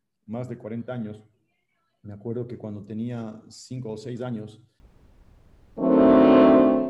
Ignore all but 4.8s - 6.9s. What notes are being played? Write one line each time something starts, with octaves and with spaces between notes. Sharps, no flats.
D#3 F#3 A3 C4 D4